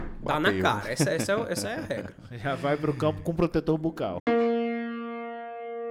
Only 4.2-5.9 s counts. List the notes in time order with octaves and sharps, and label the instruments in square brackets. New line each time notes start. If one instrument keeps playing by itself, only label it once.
[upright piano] A#3